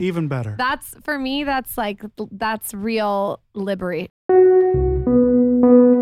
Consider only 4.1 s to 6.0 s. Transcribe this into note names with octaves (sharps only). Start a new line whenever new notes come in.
F#4
C2
B3
B3